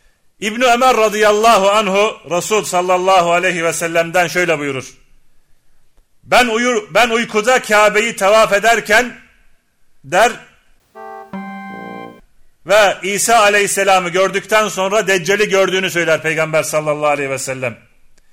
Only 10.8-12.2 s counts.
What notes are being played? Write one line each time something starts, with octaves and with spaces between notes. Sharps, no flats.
A3 G4
G3 G5 C6
A#1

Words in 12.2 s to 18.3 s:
ve İsa aleyhisselamı gördükten sonra Deccal'i gördüğünü söyler Peygamber sallallahu aleyhi ve sellem.